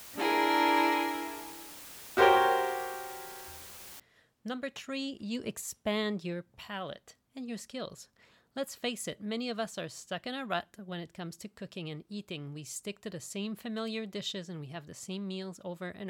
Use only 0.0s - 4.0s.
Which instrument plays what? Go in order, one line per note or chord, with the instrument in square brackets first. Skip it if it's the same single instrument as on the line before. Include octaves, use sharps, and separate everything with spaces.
[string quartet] D4 E4 G#4 A#4
[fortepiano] F#4 G4 A#4 C5 C#5 G5